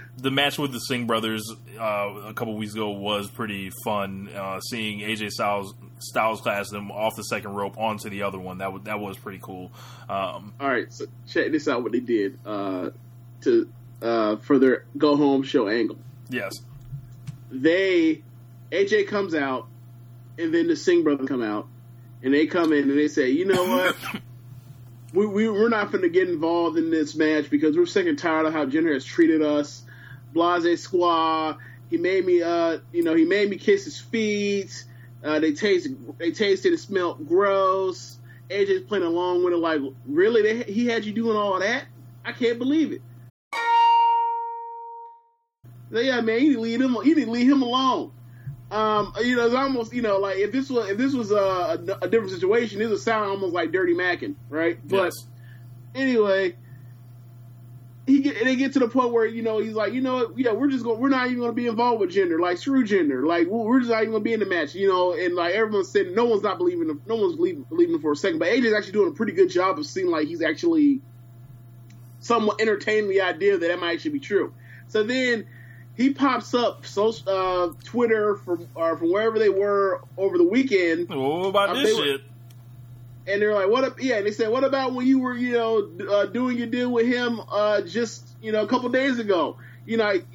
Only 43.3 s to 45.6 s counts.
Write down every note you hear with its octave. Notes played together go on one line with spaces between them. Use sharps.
A#4 A#5 C#6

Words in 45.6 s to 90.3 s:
So, yeah, man, you need to leave him. You need to leave him alone. Um, you know, it's almost, you know, like if this was if this was a, a, a different situation, this would sound almost like Dirty Mackin, right? But anyway, he get they get to the point where you know he's like, you know, yeah, we're just going, we're not even going to be involved with Jinder, like screw Jinder, like we're just not even going to be in the match, you know, and like everyone's saying, no one's not believing him, no one's believing, believing him for a second, but AJ's actually doing a pretty good job of seeming like he's actually somewhat entertaining the idea that that might actually be true. So then he pops up social uh, Twitter from or from wherever they were over the weekend What about Uh, this were- shit? and they're like, "What?" Up, yeah, and they said, "What about when you were, you know, uh, doing your deal with him uh, just, you know, a couple days ago?" You know,